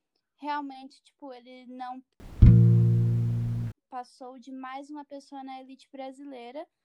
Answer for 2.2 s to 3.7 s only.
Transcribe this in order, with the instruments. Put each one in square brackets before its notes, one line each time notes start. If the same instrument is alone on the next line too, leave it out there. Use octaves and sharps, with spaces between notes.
[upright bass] A#2 F3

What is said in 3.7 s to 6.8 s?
passou de mais uma pessoa na elite brasileira,